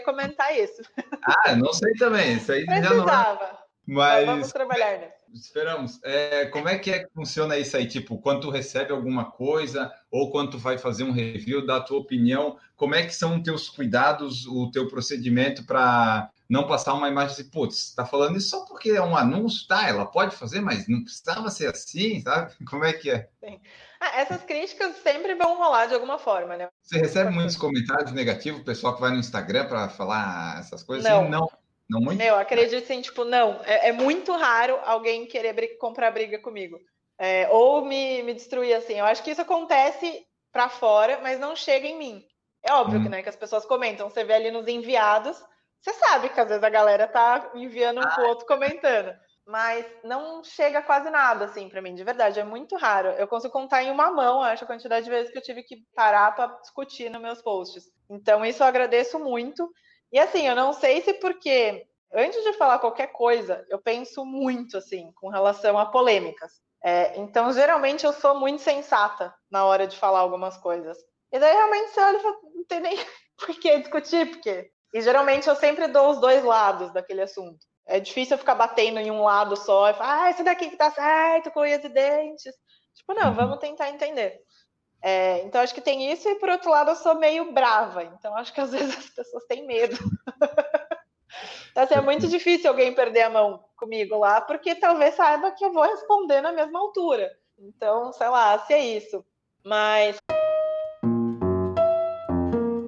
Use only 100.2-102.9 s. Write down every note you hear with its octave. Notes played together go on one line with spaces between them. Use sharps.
D#5
A#2
F#2
E5
F2
A#3